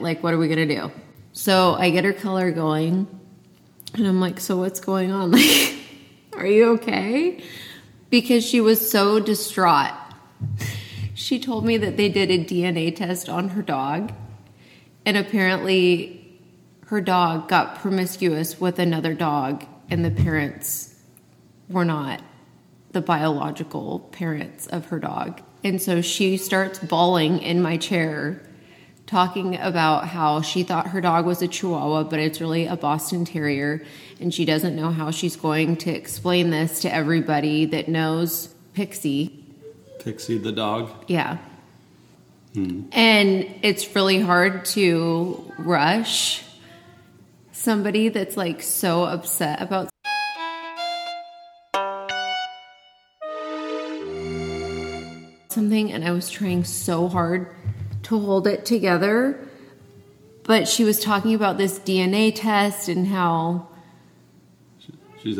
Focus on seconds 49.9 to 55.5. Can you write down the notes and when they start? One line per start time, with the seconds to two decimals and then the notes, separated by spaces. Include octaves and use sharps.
50.05 G#5
50.37 E4
50.77 F5
51.74 G3
52.11 F#5
53.22 D#4 A4 B4 D#5
53.99 E2 G4 F5 C#7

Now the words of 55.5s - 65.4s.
something. And I was trying so hard to hold it together. But she was talking about this DNA test and how, She's